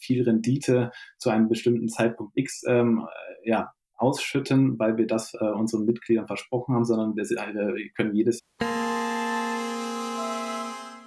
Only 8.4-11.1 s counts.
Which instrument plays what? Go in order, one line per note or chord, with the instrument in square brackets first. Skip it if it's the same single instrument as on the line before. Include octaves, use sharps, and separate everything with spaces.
[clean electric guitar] A#3 [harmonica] C4 G#4 C6 [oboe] A5
[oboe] E5